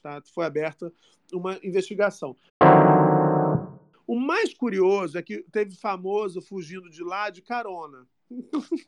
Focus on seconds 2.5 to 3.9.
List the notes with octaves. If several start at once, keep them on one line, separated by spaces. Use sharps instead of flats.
D3 D#3 F3 F#3 C4 E4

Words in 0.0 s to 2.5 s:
Tá? Foi aberta uma investigação.